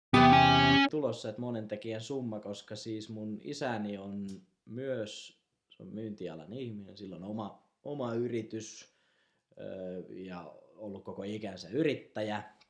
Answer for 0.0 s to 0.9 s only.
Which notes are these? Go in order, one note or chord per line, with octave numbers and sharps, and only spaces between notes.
E2 C3 B3 G4
C#4 G#5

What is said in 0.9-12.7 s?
tulossa, että monen tekijän summa, koska siis mun isäni on myös se on myyntialan ihminen, silloin oma, oma yritys ja ollut koko ikänsä yrittäjä.